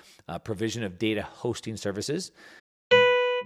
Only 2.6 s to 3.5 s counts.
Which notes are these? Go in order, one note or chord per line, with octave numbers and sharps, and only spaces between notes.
B4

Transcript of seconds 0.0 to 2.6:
uh, provision of data hosting services.